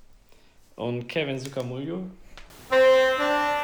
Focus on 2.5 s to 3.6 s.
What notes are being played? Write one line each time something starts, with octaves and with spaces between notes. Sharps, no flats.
C4
D4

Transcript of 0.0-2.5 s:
Und Kevin Sukamuljo.